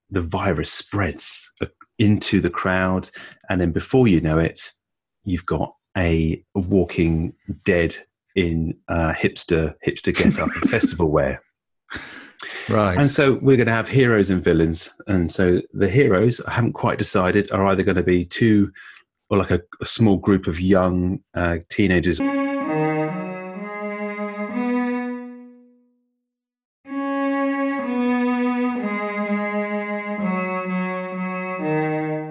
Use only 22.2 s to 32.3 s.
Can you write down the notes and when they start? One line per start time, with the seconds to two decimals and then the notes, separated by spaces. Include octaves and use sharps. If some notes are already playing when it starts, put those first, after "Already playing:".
Already playing: C#4
22.64 D#3
23.11 F#3
23.59 G#3
24.52 B3
26.90 C#4
27.85 B3
28.79 G#3
29.26 G#3
30.21 F#3
30.68 F#3
31.15 F#3
31.62 D#3